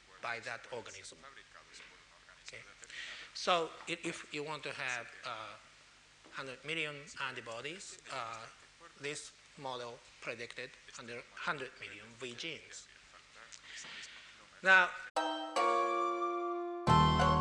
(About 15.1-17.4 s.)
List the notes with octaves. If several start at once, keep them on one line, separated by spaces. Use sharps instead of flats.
D#4 E5 G5
A#3 F4 C#5 D6
D#1 A3 A4 C6
C#5 F#5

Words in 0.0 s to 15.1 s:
by that organism. Okay. So if you want to have uh, 100 million antibodies, uh, this model predicted 100 million V genes. Now,